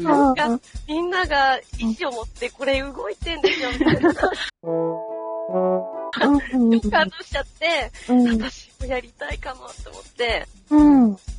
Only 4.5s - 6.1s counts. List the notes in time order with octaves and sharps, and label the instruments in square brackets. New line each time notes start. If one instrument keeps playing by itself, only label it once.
[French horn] E3 [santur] E4 A4 D5
[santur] A3 E4 B4
[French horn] F#3 [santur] A3 C#4 F#4
[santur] E4 G4 B4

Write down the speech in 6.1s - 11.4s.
うん。感動しちゃって、うん。私もやりたいかもって思って、うん。